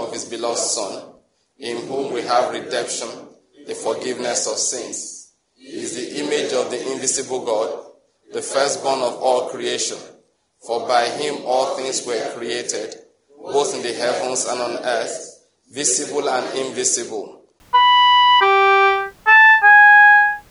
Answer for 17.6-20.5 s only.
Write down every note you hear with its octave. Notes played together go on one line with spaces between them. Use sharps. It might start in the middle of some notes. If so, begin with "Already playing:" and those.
B5
G4
A5
G#5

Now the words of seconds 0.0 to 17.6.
of his beloved Son, in whom we have redemption, the forgiveness of sins. He is the image of the invisible God, the firstborn of all creation. For by him all things were created both in the heavens and on earth, visible and invisible,